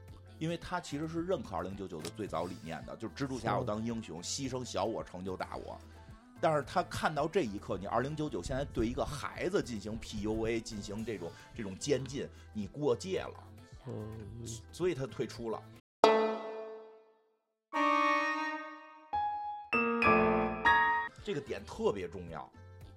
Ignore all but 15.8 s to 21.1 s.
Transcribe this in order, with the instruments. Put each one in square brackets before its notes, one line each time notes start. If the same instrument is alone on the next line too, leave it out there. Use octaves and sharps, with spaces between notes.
[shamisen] A3
[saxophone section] D4 [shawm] D#4 [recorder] A#5 [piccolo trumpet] C#6
[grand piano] G#5
A#3 D#6 E7
A#1 A3 D6 G#6 D7 D#7
A#5 C#6 D#6 G#6 A#6